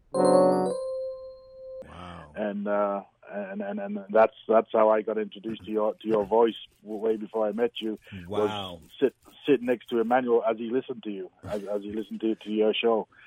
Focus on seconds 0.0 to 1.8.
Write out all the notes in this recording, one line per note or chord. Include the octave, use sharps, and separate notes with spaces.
C#3 F#3 B3 D4 C5
C5
C#5
D5
B4
C5